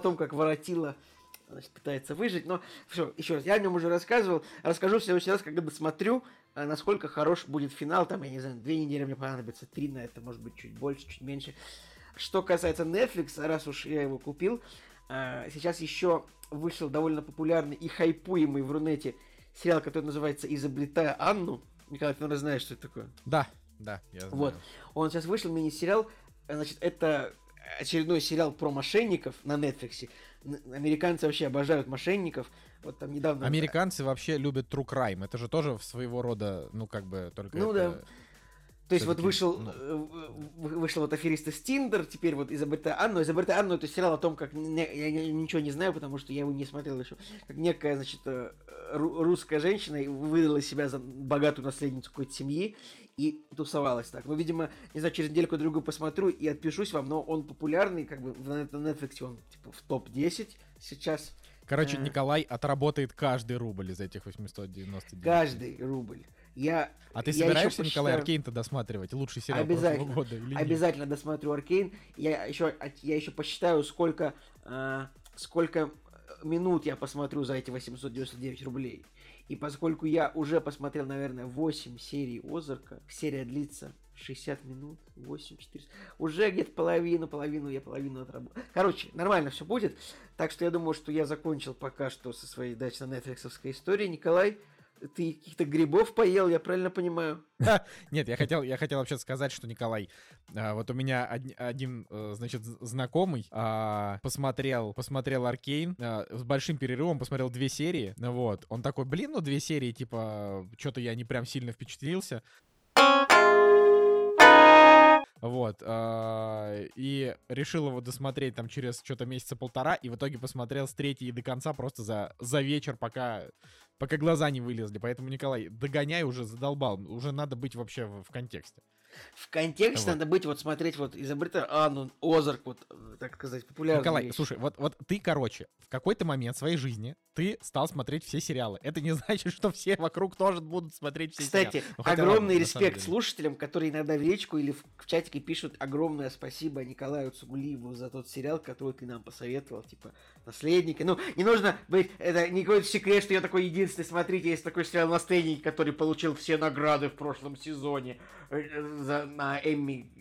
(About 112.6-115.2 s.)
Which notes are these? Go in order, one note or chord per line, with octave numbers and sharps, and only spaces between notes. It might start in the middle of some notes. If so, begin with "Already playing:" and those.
C4 C#4
C3 G#3 F4 G#4
C#4 D#4 F4 A4 B4 G#5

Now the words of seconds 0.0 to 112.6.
о том, как воротила значит, пытается выжить. Но все, еще раз, я о нем уже рассказывал. Расскажу в следующий раз, когда досмотрю, а, насколько хорош будет финал. Там, я не знаю, две недели мне понадобится, три на это, может быть, чуть больше, чуть меньше. Что касается Netflix, раз уж я его купил, а, сейчас еще вышел довольно популярный и хайпуемый в Рунете сериал, который называется «Изобретая Анну». Николай, ты, наверное, знаешь, что это такое. Да, да, я знаю. Вот. Он сейчас вышел, мини-сериал. Значит, это очередной сериал про мошенников на Netflix. Американцы вообще обожают мошенников. Вот там недавно... Американцы вообще любят true crime. Это же тоже своего рода, ну, как бы, только Ну это- То есть вот вышел, ну. э, вышел вот аферист из Тиндер, теперь вот изобретая Анну. Изобретая Анну это сериал о том, как не- я ничего не знаю, потому что я его не смотрел еще. Как некая, значит, э, ру- русская женщина выдала себя за богатую наследницу какой-то семьи и тусовалась так. Ну, видимо, не знаю, через недельку другую посмотрю и отпишусь вам, но он популярный, как бы на на Netflix он типа в топ-10 сейчас. Короче, Э. Николай отработает каждый рубль из этих 899. Каждый рубль. Я, А ты я собираешься, Николай, Аркейн-то досматривать? Лучший сериал Обязательно. года или нет? Обязательно досмотрю Аркейн. Я еще, я еще посчитаю, сколько, э, сколько минут я посмотрю за эти 899 рублей. И поскольку я уже посмотрел, наверное, 8 серий Озарка, серия длится 60 минут, 8, 400, уже где-то половину, половину, я половину отработал. Короче, нормально все будет. Так что я думаю, что я закончил пока что со своей дачно-нетфликсовской историей. Николай, ты каких-то грибов поел, я правильно понимаю? Нет, я хотел, я хотел вообще сказать, что, Николай, а, вот у меня один, э, значит, знакомый а, посмотрел, посмотрел Аркейн а, с большим перерывом, посмотрел две серии, вот. Он такой, блин, ну две серии, типа, что-то я не прям сильно впечатлился,